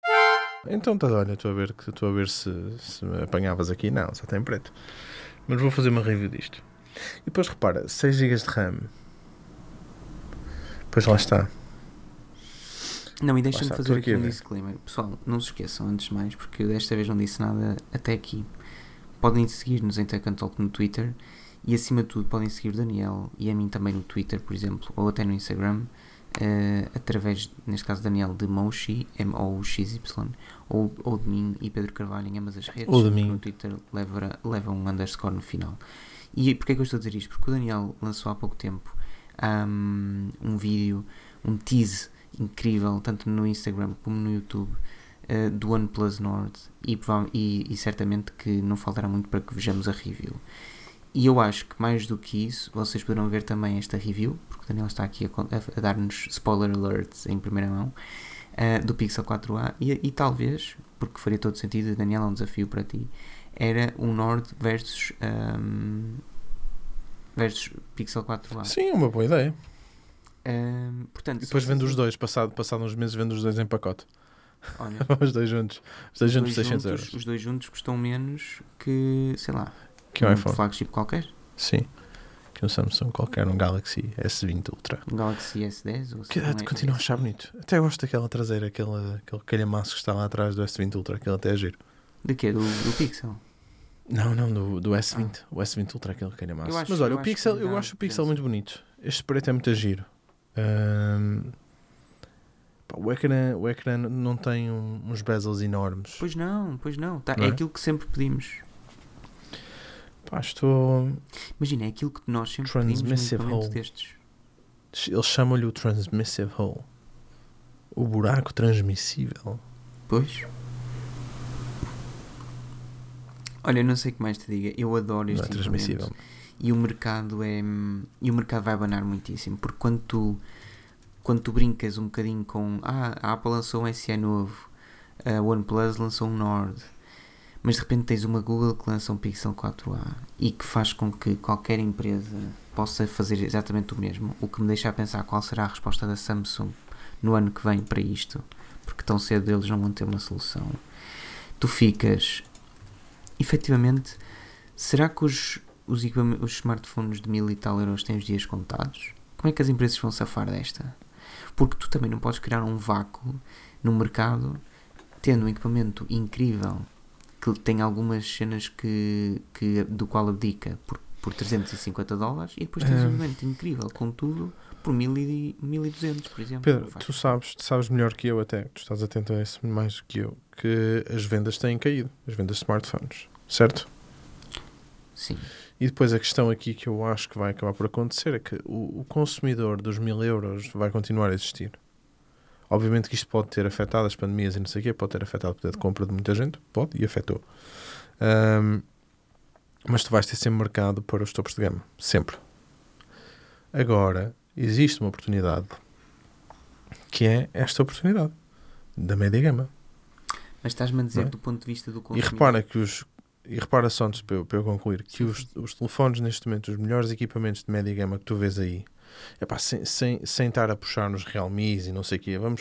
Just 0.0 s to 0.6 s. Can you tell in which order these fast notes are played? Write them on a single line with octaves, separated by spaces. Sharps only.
F5 A4 G5 C6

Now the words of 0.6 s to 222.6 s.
Ah, então tá, olha, estou a ver, estou a ver se, se apanhavas aqui. Não, só tem preto. Mas vou fazer uma review disto. E depois repara, 6 GB de RAM. Pois lá está. Não, e deixa-me fazer aqui aqui um disclaimer. Pessoal, não se esqueçam, antes de mais, porque desta vez não disse nada até aqui. Podem seguir-nos em Tech no Twitter e, acima de tudo, podem seguir o Daniel e a mim também no Twitter, por exemplo, ou até no Instagram, eh, através, neste caso, Daniel de Moshi, M-O-U-X-Y, ou, ou de mim e Pedro Carvalho em ambas as redes. Ou de mim. No Twitter leva, leva um underscore no final. E porquê é que eu estou a dizer isto? Porque o Daniel lançou há pouco tempo um, um vídeo, um tease incrível, tanto no Instagram como no YouTube, eh, do OnePlus Nord e, e, e certamente que não faltará muito para que vejamos a review. E eu acho que mais do que isso, vocês poderão ver também esta review, porque o Daniel está aqui a, a- dar-nos spoiler alerts em primeira mão, eh, do Pixel 4a e, e talvez, porque faria todo sentido, Daniel, é um desafio para ti, era o Nord versus, ahm, versus Pixel 4a. Sim, é uma boa ideia. Ahm, portanto, E depois vocês- os dois, passado, passado uns meses, vende os dois em pacote. Olha, os dois juntos. Os dois os juntos, dois 600 juntos- euros. Os dois juntos custam menos que, sei lá, Que é um iPhone. flagship qualquer. Sim. Que um Samsung qualquer, um Galaxy S20 Ultra. Um Galaxy S10 ou Que não é continua a achar S10. bonito. Até gosto daquela traseira, aquele, aquele calhamaço que está lá atrás do S20 Ultra, aquele até é giro. De quê? Do, do Pixel? Não, não, do, do S20. O S20 Ultra, aquele calhamaço. Acho- Mas olha, eu o acho Pixel, eu acho o Pixel muito bonito. Este preto é muito giro. Pá, o, ecrã, o ecrã não tem um- uns bezels enormes. Pois não, pois não. Tá, Não é é? aquilo que sempre pedimos. Pá, estou. Imagina, é aquilo que nós sempre pedimos Transmissive equipamento hole. destes. Eles chamam-lhe o Transmissive Hole. O buraco transmissível. Pois. Olha, eu não sei o que mais te diga. Eu adoro Não este é transmissível. E o mercado é. E o mercado vai abanar muitíssimo. Porque quando tu, quando tu brincas um bocadinho com. Ah, a Apple lançou um SE novo. A OnePlus lançou um Nord. Mas de repente tens uma Google que lança um Pixel 4a e que faz com que qualquer empresa possa fazer exatamente o mesmo. O que me deixa a pensar qual será a resposta da Samsung no ano que vem para isto. Porque tão cedo eles não vão ter uma solução. Tu ficas. Efetivamente, será que os, os, os smartphones de mil e tal euros têm os dias contados? Como é que as empresas vão safar desta? Porque tu também não podes criar um vácuo no mercado tendo um equipamento incrível que tem algumas cenas que, que do qual abdica por, por 350 dólares e depois tens É. um equipamento incrível com tudo por 1000 e 1200 por exemplo Pedro, tu sabes, tu sabes melhor que eu até, tu estás atento a isso mais do que eu, que as vendas têm caído, as vendas de smartphones, certo? sim E depois a questão aqui que eu acho que vai acabar por acontecer é que o, o consumidor dos mil euros vai continuar a existir. Obviamente que isto pode ter afetado as pandemias e não sei o quê, pode ter afetado o poder de compra de muita gente, pode, e afetou. Ahm, mas tu vais ter sempre mercado para os topos de gama, sempre. Agora, existe uma oportunidade que é esta oportunidade da média gama. mas estás-me a dizer é? do ponto de vista do E consumidor repara que os. E repara só antes para eu, para eu concluir que os, os telefones neste momento, os melhores equipamentos de média gama que tu vês aí, epá, sem, sem, sem estar a puxar nos Realmes e não sei o quê, vamos